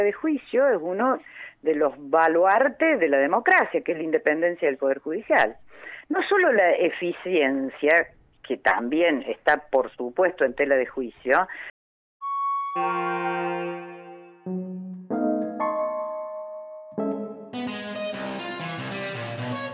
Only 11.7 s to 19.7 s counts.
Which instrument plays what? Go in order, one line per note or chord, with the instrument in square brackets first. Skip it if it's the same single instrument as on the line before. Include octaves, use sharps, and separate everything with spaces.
[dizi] C#6
[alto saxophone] F3 [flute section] F4 A#4 G5
[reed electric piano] F#3
A3 B3 D#4 D#5 F5
D#5 A5 C6 C#6
G#3 C#4 A4 E5
[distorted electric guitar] B3
G#3
D#5
C2
F4
E3
C2
G3
A#2
B2
C#5